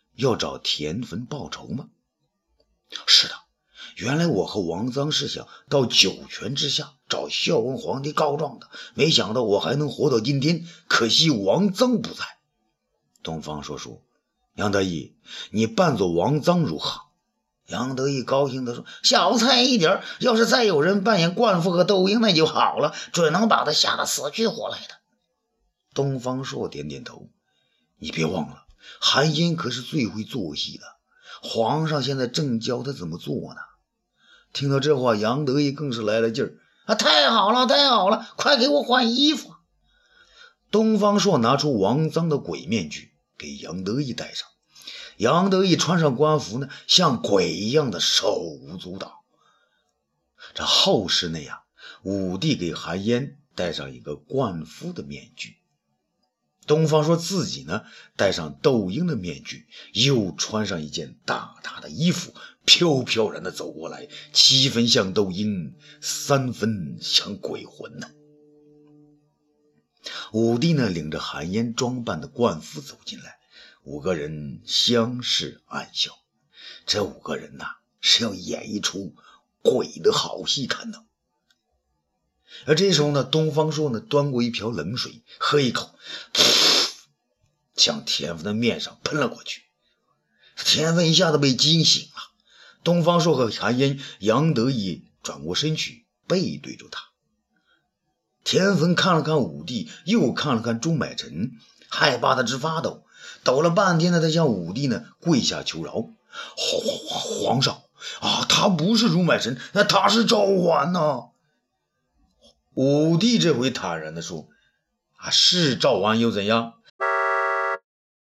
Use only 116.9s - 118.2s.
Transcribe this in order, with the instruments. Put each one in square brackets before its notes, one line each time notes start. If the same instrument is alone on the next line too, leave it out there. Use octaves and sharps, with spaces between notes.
[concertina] G4 A#4 C#5 E5